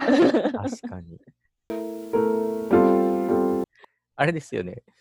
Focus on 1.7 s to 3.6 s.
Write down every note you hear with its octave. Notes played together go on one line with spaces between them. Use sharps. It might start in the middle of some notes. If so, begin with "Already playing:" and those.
Already playing: A3 E4 A#4
A3 E4 A#4
G3 C4 F4 A4
G3 C4 F4 A4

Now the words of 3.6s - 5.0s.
あれですよね